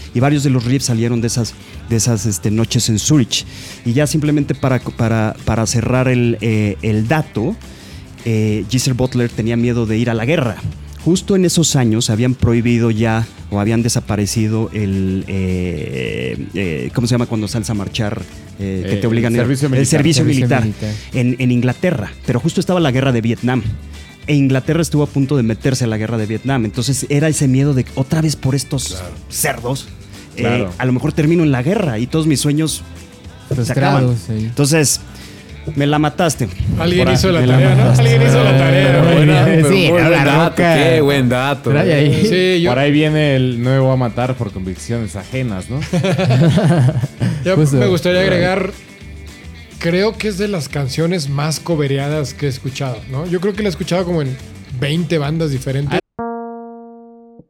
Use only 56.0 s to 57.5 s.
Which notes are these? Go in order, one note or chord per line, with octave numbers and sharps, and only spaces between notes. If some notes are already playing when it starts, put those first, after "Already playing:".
A#3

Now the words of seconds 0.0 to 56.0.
Y varios de los riffs salieron de esas de esas este, noches en Zurich y ya simplemente para, para, para cerrar el, eh, el dato eh, Giselle Butler tenía miedo de ir a la guerra. Justo en esos años habían prohibido ya o habían desaparecido el, eh, eh, ¿cómo se llama cuando sales a marchar? Eh, que Eh, te obligan el a- servicio el militar. servicio Servicio militar, militar. En, en Inglaterra, pero justo estaba la guerra de Vietnam. E Inglaterra estuvo a punto de meterse a la guerra de Vietnam. Entonces era ese miedo de que otra vez por estos cerdos. eh, Claro. a lo mejor termino en la guerra y todos mis sueños se acaban. Sí. Entonces, me la mataste. Alguien Por hizo la ahí. tarea, ¿no? Alguien hizo la tarea. Pero Sí, buen la dato, roca. qué buen dato. Trae ahí. Sí, yo, Por ahí viene el no me voy a matar por convicciones ajenas, ¿no? yo Justo. me gustaría agregar. Creo que es de las canciones más cobereadas que he escuchado, ¿no? Yo creo que la he escuchado como en 20 bandas ¿Has diferentes.